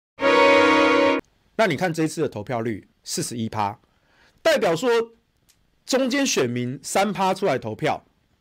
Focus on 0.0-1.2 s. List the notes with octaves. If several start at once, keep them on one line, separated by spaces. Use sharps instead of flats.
C#4 D#4 F4 A#4 B4 C#5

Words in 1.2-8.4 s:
那你看这次的投票率四十一趴，代表说中间选民三趴出来投票，